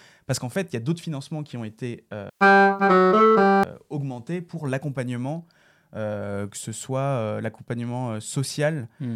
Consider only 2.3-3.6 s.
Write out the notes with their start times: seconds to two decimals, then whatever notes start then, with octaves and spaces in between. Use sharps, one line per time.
2.41 G3
2.81 G3
2.89 F#3
3.13 A3
3.37 G3